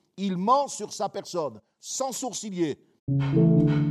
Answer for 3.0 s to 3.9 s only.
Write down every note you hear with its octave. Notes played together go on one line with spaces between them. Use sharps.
C#3
E3 A3
D3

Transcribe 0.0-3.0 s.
Il ment sur sa personne, sans sourciller,